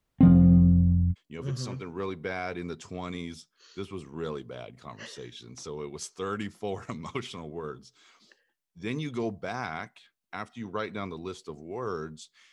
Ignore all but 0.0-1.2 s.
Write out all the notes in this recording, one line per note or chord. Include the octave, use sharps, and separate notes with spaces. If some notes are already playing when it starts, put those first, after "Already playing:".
F1 F3 C4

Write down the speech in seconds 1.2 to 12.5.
You know, if mm-hmm. it's something really bad in the 20s, this was really bad conversation. So it was 34 emotional words. Then you go back after you write down the list of words